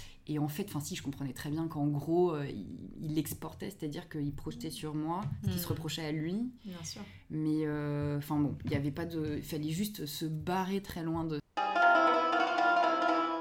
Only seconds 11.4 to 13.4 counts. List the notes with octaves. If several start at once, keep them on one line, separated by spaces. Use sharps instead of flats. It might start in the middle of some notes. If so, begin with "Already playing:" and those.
G3 G#4
F4
C3
E4
B3
E4
D#3 F4
F#4
F4
G3 F4
F4
C3 E4
F4
E3 E4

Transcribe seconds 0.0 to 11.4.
et en fait, enfin si, je comprenais très bien qu'en gros, euh, il, l'exportait, c'est-à-dire qu'il projetait sur moi ce qu'il se Mm. reprochait à lui. Bien sûr. Mais enfin bon, il y avait pas de, il fallait juste se barrer très loin de